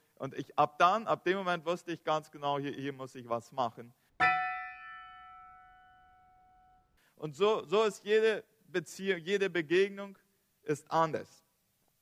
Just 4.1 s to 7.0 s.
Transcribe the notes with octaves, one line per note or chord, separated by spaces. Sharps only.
F#5 E6 A6 B6 D7 D#7